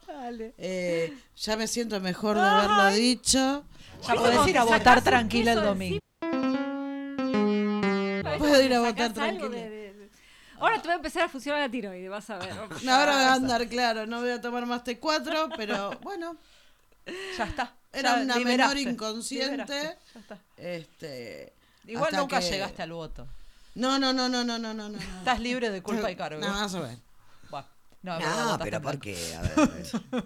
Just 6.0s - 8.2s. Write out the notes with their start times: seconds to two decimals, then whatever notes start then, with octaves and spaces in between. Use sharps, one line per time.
6.22 E4
6.33 C4
6.43 C4
6.54 C#4
7.18 C4
7.34 G#3
7.83 G3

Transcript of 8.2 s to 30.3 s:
encima. Puedo ir a votar tranquila. de- de- de- Ahora te va a empezar a funcionar la tiroides, vas a ver. No, ahora voy a andar claro, no voy a tomar más T4, pero bueno, Ya está. era ya una liberaste, menor inconsciente. ya está. Este, Igual nunca que- llegaste al voto. No, no, no, no, no, no, no. no. Estás libre de culpa y cargo. No, más o menos. No, pero porque, a ver,